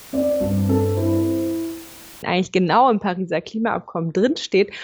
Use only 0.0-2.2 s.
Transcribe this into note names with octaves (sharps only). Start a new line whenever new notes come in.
C4 D5
G2
C4 A4
E4 C5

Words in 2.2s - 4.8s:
eigentlich genau im Pariser Klimaabkommen drin steht.